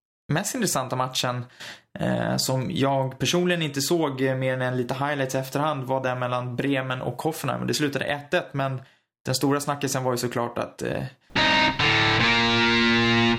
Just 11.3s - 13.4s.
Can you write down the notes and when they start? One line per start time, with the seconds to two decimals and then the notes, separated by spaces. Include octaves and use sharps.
11.37 C2 D#4
11.80 A2 D3
12.21 A#2 A#3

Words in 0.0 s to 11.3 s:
mest intressanta matchen eh, som jag personligen inte såg eh, mer än lite highlights i efterhand var den mellan Bremen och Hoffenheim. Det slutade 1-1 men den stora snackisen var ju såklart att eh,